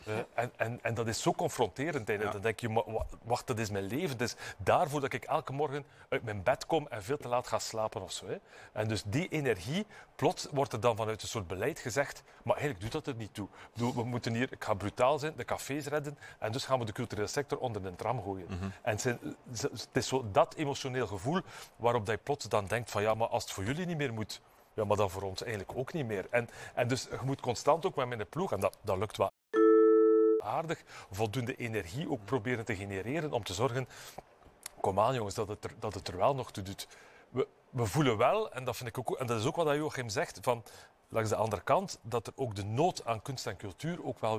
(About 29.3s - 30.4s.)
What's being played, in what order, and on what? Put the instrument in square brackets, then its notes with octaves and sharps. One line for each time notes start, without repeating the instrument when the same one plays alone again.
[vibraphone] E4 A4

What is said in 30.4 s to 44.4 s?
aardig, voldoende energie ook proberen te genereren om te zorgen, kom aan jongens, dat het er, dat het er wel nog toe doet. We, we voelen wel, en dat, vind ik ook, en dat is ook wat Joachim zegt, van langs de andere kant, dat er ook de nood aan kunst en cultuur ook wel